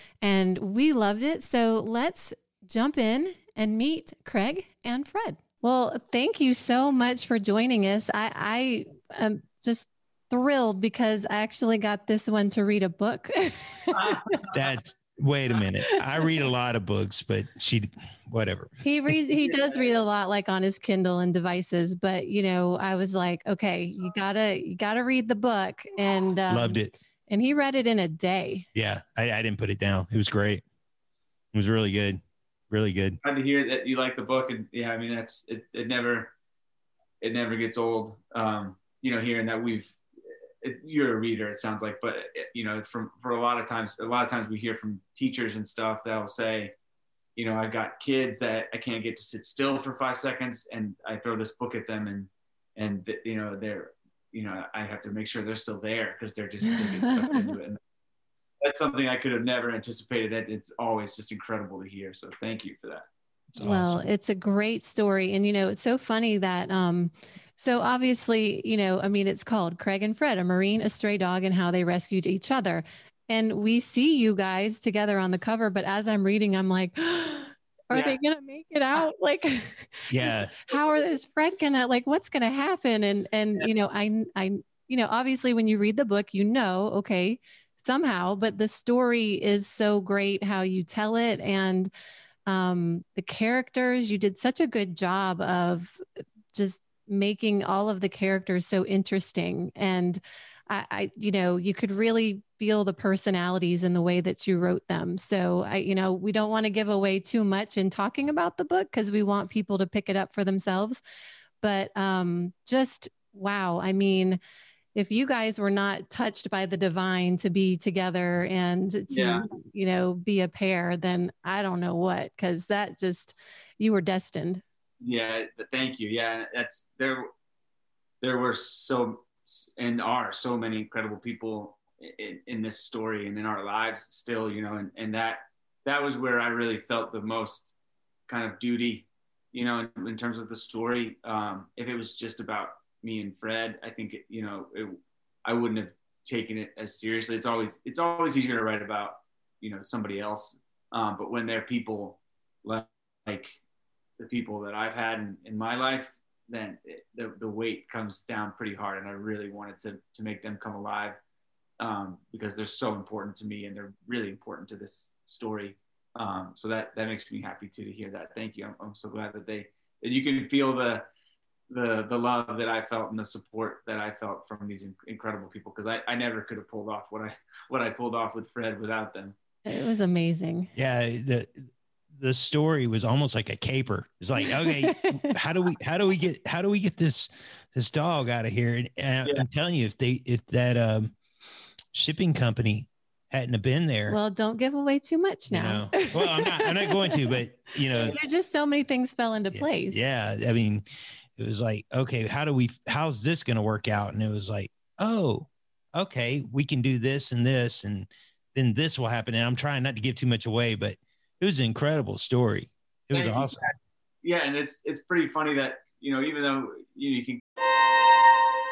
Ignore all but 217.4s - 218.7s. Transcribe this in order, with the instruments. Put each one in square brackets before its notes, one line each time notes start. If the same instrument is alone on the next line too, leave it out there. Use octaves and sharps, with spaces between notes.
[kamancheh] C5 A#5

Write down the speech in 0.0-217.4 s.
And we loved it. So let's jump in and meet Craig and Fred. Well, thank you so much for joining us. I, I am just thrilled because I actually got this one to read a book. That's wait a minute. I read a lot of books, but she, whatever. He reads, he does read a lot, like on his Kindle and devices. But you know, I was like, okay, you gotta, you gotta read the book, and um, loved it. And he read it in a day. Yeah, I, I didn't put it down. It was great. It was really good, really good. Glad to hear that you like the book, and yeah, I mean, that's it. It never, it never gets old. Um, you know, hearing that we've it, you're a reader it sounds like but it, you know from for a lot of times a lot of times we hear from teachers and stuff that will say you know i've got kids that i can't get to sit still for five seconds and i throw this book at them and and you know they're you know i have to make sure they're still there because they're just they sucked into it and that's something i could have never anticipated that it's always just incredible to hear so thank you for that well, it's a great story. And, you know, it's so funny that um, so obviously, you know, I mean, it's called Craig and Fred, a Marine, a stray dog, and how they rescued each other. And we see you guys together on the cover, but as I'm reading, I'm like, are yeah. they gonna make it out? Like, yeah, how are is Fred gonna like what's gonna happen? And and yeah. you know, I I you know, obviously when you read the book, you know, okay, somehow, but the story is so great how you tell it and um the characters you did such a good job of just making all of the characters so interesting. And I, I, you know you could really feel the personalities in the way that you wrote them. So i you know we don't want to give away too much in talking about the book because we want people to pick it up for themselves. But um just wow. I mean if you guys were not touched by the divine to be together and to yeah. you know be a pair then i don't know what because that just you were destined yeah, thank you. Yeah, that's there. There were so and are so many incredible people in, in this story and in our lives still, you know, and, and that that was where I really felt the most kind of duty, you know, in, in terms of the story. Um, if it was just about me and Fred, I think it, you know, it, I wouldn't have taken it as seriously. It's always it's always easier to write about, you know, somebody else. Um, but when there are people like, like the people that I've had in, in my life, then it, the, the weight comes down pretty hard. And I really wanted to, to make them come alive um, because they're so important to me and they're really important to this story. Um, so that, that makes me happy too, to hear that. Thank you. I'm, I'm so glad that they, that you can feel the, the, the love that I felt and the support that I felt from these incredible people. Cause I, I never could have pulled off what I, what I pulled off with Fred without them. It was amazing. Yeah. The, the story was almost like a caper. It's like, okay, how do we how do we get how do we get this this dog out of here? And, and yeah. I'm telling you, if they if that um, shipping company hadn't have been there, well, don't give away too much now. You know, well, I'm not I'm not going to, but you know, there's just so many things fell into yeah, place. Yeah, I mean, it was like, okay, how do we how's this going to work out? And it was like, oh, okay, we can do this and this, and then this will happen. And I'm trying not to give too much away, but it was an incredible story. It was awesome. Yeah, and it's it's pretty funny that you know, even though you, know, you can